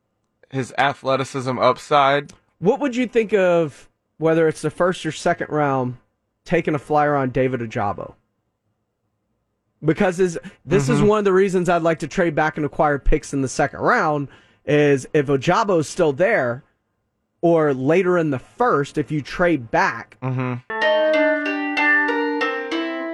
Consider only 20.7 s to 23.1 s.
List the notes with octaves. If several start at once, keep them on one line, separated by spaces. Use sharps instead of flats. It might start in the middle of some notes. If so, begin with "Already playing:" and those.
Already playing: A3
D#4
D4
G4
D4
A#4
C4
E4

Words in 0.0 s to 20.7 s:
his athleticism upside. What would you think of whether it's the first or second round taking a flyer on David Ojabo? Because is this is Mhm. one of the reasons I'd like to trade back and acquire picks in the second round is if Ojabo's still there or later in the first if you trade back, Mm-hmm.